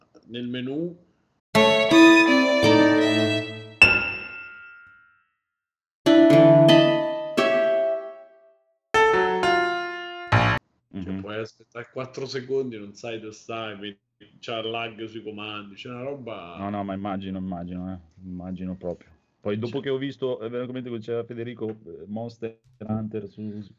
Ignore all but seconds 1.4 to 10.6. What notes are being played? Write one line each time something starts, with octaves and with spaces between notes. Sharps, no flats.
A3 C#5
E4 D#6 A6
C4 D5
A2 D#4 A4 D6
E5
E7
D4 E4 B4
D3 E3
D#5 A5 B5
G4 C#5 E5
A4
F#3
F4
A#1